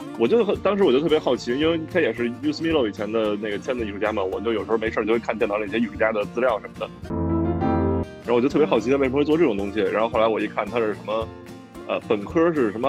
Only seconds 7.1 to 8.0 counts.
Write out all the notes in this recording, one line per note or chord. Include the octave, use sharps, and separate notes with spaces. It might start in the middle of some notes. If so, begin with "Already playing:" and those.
Already playing: F2 E3 A3
E4
F4
F2 E3 A3 G4